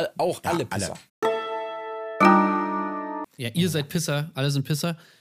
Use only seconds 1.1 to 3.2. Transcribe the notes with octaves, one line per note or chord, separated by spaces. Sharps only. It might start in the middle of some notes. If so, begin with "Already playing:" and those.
A4 E5
G3 D4 D#4 F4 G5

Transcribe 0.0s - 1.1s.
auch alle Pisser.